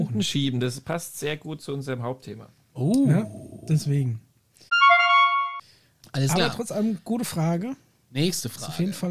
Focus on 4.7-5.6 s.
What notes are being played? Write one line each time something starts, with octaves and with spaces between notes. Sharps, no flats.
F6
C#6
F5
F6
C#6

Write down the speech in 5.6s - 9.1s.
alles Aber klar. trotz allem, gute Frage. Nächste Ist auf jeden Frage.